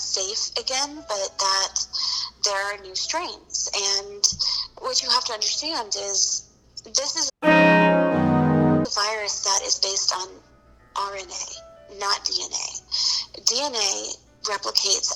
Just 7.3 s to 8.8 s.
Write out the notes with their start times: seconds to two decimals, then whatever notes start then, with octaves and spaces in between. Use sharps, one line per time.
7.43 F3 G#3 C#4 D#4
8.09 F#2 D#3 G#3 B3 D#4